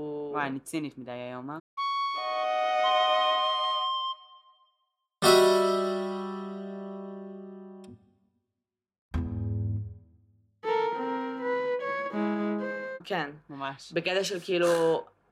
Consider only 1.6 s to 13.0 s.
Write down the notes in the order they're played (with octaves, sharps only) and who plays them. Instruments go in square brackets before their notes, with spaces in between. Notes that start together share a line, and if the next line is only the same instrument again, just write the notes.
[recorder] C#6
[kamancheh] D#5 F#5
[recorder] C6
[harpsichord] G3 F#4 D#5 E5
[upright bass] E2 G#2
[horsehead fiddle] A4 A#4
C4 A#4
B4
C#5
G#3 E4
C5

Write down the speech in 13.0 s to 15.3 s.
כן, ממש. בקטע של כאילו,